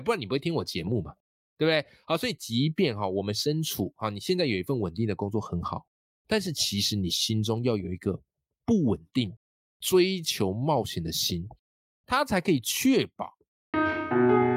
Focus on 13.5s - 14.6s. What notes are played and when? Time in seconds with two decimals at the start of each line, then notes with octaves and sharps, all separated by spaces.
13.74 D#4
13.92 D#4
14.11 B2
14.29 G#4